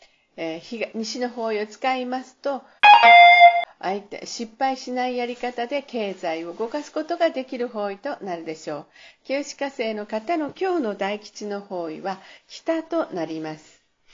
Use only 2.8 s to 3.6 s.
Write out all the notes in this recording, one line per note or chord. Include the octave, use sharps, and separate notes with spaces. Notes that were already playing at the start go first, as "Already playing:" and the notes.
G#5
A#5
F5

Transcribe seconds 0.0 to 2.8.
えー、西の方位を使いますと